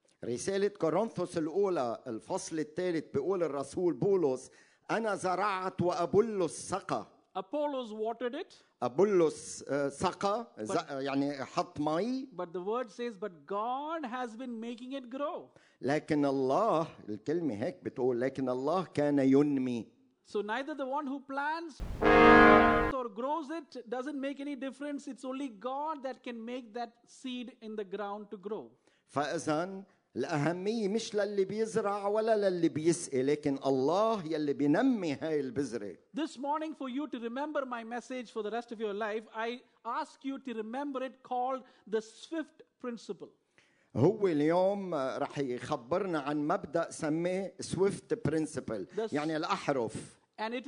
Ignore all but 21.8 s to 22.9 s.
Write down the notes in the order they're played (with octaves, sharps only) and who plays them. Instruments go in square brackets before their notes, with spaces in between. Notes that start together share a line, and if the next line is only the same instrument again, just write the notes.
[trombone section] G#2 D#3 G#3 A#3